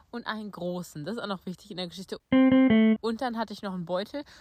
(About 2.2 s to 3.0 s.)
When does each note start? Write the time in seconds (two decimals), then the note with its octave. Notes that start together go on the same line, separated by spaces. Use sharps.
2.32 C4
2.52 C4
2.70 A3